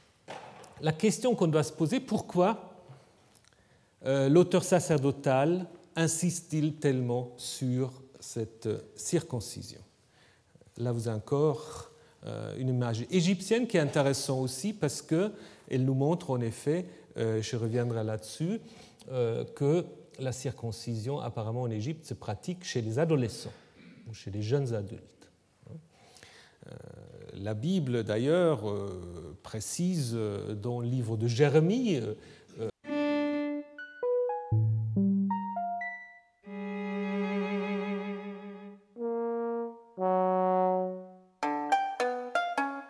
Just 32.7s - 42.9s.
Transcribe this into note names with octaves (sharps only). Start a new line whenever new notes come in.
D4
F#6
B4
G#5
A2
G3
A#5
F5
B6
G3 G#4
A#3
F#3
D3
G5
B3
F5
C#4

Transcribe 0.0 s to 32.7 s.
la question qu'on doit se poser, pourquoi euh, l'auteur sacerdotal insiste-t-il tellement sur cette circoncision? Là, vous avez encore euh, une image égyptienne qui est intéressante aussi parce qu'elle nous montre en effet, je reviendrai là-dessus, que la circoncision, apparemment en Égypte, se pratique chez les adolescents ou chez les jeunes adultes. Euh, la Bible, d'ailleurs, euh, précise euh, dans le livre de Jérémie